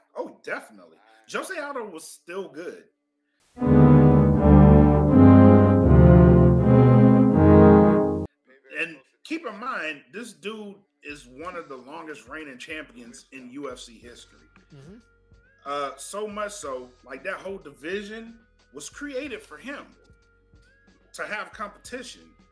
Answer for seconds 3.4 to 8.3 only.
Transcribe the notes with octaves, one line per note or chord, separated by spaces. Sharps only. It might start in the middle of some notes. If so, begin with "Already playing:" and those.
D#2 D3 G#3 B3
D2 D3 G3
G2 F3 G#3 C4
D2 C3 F3
B2 G#3 C4
F2 D#3 G#3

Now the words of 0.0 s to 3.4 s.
Oh, definitely. Jose Aldo was still good.